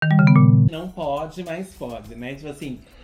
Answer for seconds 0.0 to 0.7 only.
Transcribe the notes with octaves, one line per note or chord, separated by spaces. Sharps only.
D#3
G3
C#3
B3
A#2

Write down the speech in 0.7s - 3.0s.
não pode, mas pode, né? Tipo assim,